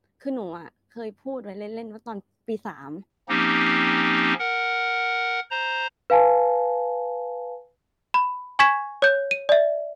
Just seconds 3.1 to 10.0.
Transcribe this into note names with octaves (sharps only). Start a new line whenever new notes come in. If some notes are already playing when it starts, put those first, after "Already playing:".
F3 A#3 C4 C#4 D#4 G4
A#4 F#5
C5 A#5
B4 F5 G#5 A5
B5
G#5 C#6 G#6 B6 E7
C#5 G6
D#7
D5 E5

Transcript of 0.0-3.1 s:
คือหนูอะเคยพูดไว้เล่นๆว่าตอนปีสาม